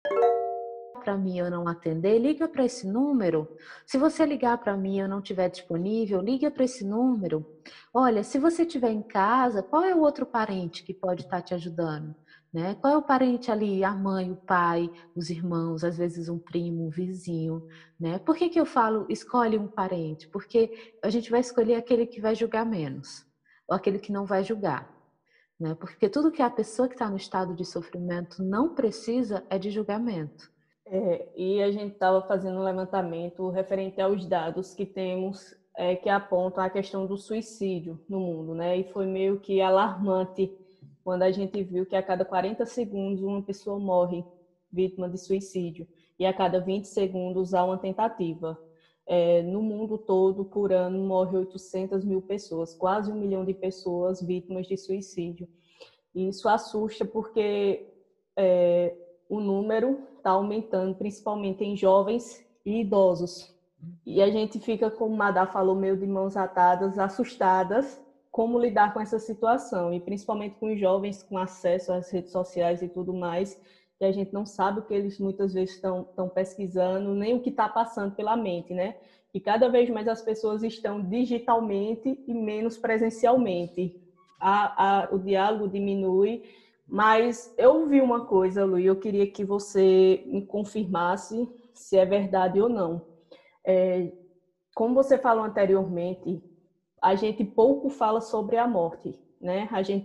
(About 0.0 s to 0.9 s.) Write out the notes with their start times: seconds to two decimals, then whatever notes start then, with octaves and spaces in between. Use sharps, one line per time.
0.05 D5
0.11 G4
0.16 A#4
0.22 F5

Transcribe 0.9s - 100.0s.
para mim e eu não atender, liga para esse número. Se você ligar para mim e eu não estiver disponível, liga para esse número. Olha, se você estiver em casa, qual é o outro parente que pode estar tá te ajudando? Né? Qual é o parente ali? A mãe, o pai, os irmãos, às vezes um primo, um vizinho. Né? Por que, que eu falo escolhe um parente? Porque a gente vai escolher aquele que vai julgar menos, ou aquele que não vai julgar. Né? Porque tudo que a pessoa que está no estado de sofrimento não precisa é de julgamento. É, e a gente estava fazendo um levantamento referente aos dados que temos é, que apontam a questão do suicídio no mundo, né? E foi meio que alarmante quando a gente viu que a cada 40 segundos uma pessoa morre vítima de suicídio e a cada 20 segundos há uma tentativa. É, no mundo todo, por ano, morre 800 mil pessoas, quase um milhão de pessoas vítimas de suicídio. E isso assusta porque é, o número está aumentando, principalmente em jovens e idosos. E a gente fica, como Madá falou, meio de mãos atadas, assustadas, como lidar com essa situação e principalmente com os jovens com acesso às redes sociais e tudo mais, que a gente não sabe o que eles muitas vezes estão, pesquisando, nem o que está passando pela mente, né? E cada vez mais as pessoas estão digitalmente e menos presencialmente. A, a, o diálogo diminui, mas eu vi uma coisa, Lu, e eu queria que você me confirmasse se é verdade ou não. É, como você falou anteriormente, a gente pouco fala sobre a morte, né? A gente